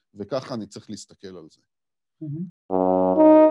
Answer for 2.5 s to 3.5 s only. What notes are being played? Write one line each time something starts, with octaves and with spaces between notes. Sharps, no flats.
F#2
D#4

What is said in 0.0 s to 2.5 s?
וככה אני צריך להסתכל על זה. Mm-hmm.